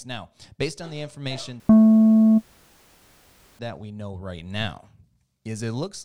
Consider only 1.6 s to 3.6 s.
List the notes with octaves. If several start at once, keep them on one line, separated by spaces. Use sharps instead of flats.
A3